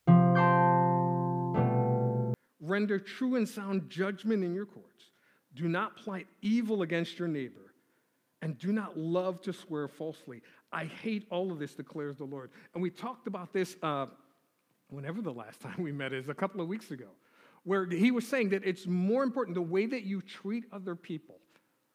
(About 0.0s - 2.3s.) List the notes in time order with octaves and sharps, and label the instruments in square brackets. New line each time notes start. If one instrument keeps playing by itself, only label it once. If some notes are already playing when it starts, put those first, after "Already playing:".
[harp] C3 F3
A5 A#5 C6 D6 G6
B2 G3 A3